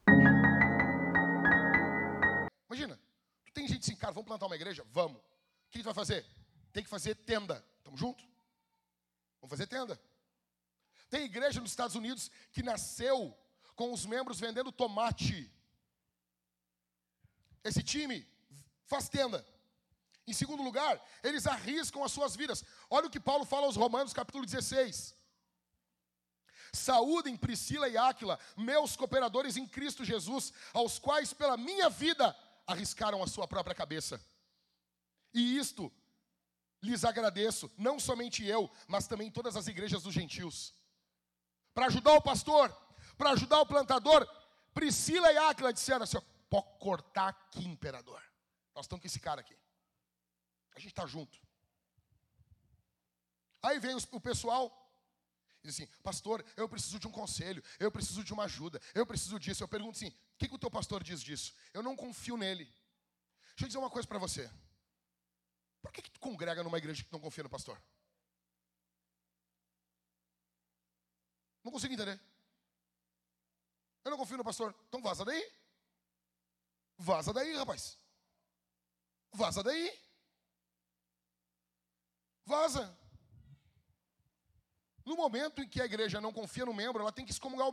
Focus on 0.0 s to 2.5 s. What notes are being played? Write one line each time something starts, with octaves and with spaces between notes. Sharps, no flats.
F2 C#3 G#3 A#6
G#6
A#6
B6
B6
A#6
G#6
A#6
B6
A#6